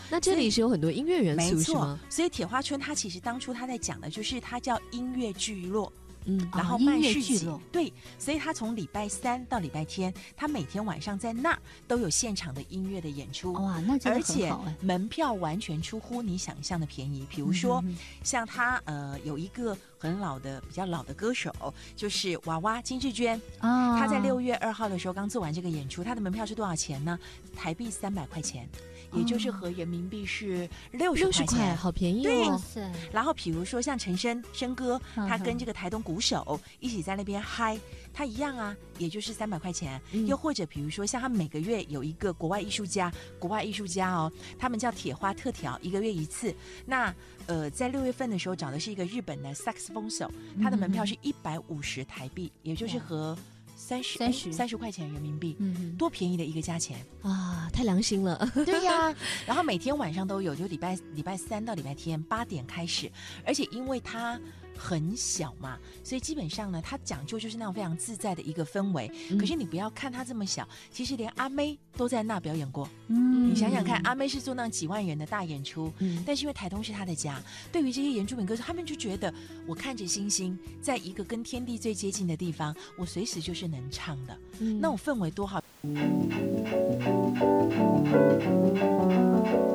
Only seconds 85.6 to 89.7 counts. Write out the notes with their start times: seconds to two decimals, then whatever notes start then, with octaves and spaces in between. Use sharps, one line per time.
85.83 D3
86.01 F#3 B3 D4
86.19 A2
86.36 G3 C#4
86.53 A3
86.71 C#4 F#4 C#5
86.88 B2
87.05 G3 D4 F#4
87.23 B3
87.41 D4 G4 B4
87.59 A2
87.76 F#3 A3 D4
87.93 D3
88.11 A3 C#4 G4 B4
88.29 A2
88.45 F#3 C#4
88.63 G3
88.80 D4 G4 D5
88.98 F#3
89.15 B3 F#4
89.33 A3
89.50 C#4 F#4 B4 D5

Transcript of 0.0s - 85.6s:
那这里是有很多音乐元素，没错？所以铁花村他其实当初他在讲的就是他叫音乐聚落。嗯，然后曼市集，对，所以他从礼拜三到礼拜天，他每天晚上在那都有现场的音乐的演出，哇，那而且门票完全出乎你想象的便宜。比如说，像他呃有一个很老的、比较老的歌手，就是娃娃金志娟啊，他在六月二号的时候刚做完这个演出，他的门票是多少钱呢？台币三百块钱。也就是和人民币是六十块钱，好便宜哦。然后比如说像陈升升哥，他跟这个台东鼓手一起在那边嗨，他一样啊，也就是三百块钱。又或者比如说像他每个月有一个国外艺术家，国外艺术家哦，他们叫铁花特调，一个月一次。那呃，在六月份的时候找的是一个日本的萨克斯风手，他的门票是一百五十台币，也就是和。三十三十三十块钱人民币，嗯，多便宜的一个价钱啊！太良心了，对呀。然后每天晚上都有，就礼拜礼拜三到礼拜天八点开始，而且因为它。很小嘛，所以基本上呢，它讲究就是那种非常自在的一个氛围。可是你不要看它这么小，其实连阿妹都在那表演过。嗯，你想想看，阿妹是做那几万人的大演出，嗯，但是因为台东是她的家，对于这些原住民歌手，他们就觉得我看着星星，在一个跟天地最接近的地方，我随时就是能唱的，嗯那种氛围多好。